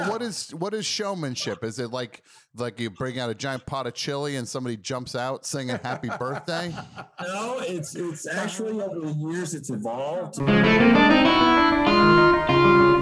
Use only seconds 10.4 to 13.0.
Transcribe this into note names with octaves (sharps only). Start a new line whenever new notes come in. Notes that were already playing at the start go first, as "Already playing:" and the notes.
Already playing: C#3
F3 G#3
A3 E4
A#3 C4
G#3 D4
C4 D#4
E4 F#4
B3
D4
D4
G#3 F4
D#3
D#4
D#4
C#3 F4
G3
C#3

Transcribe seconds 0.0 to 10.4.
Now, what is what is showmanship? Is it like like you bring out a giant pot of chili and somebody jumps out singing "Happy Birthday"? No, it's it's actually over the years it's evolved.